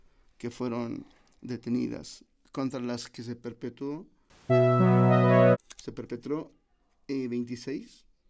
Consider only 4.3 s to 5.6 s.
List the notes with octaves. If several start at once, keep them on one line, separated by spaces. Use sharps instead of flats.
B2 E5
F#3 B3
B2 D#5
B4
C#5
F#3 B3